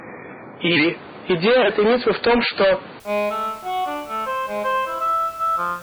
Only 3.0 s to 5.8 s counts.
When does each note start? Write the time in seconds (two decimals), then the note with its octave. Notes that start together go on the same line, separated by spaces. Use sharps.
3.06 G#3
3.30 A3
3.64 F#4
3.87 D4
4.07 A3
4.26 C5
4.48 G#3
4.64 C5
4.87 E4
5.00 E5
5.39 E5
5.57 F3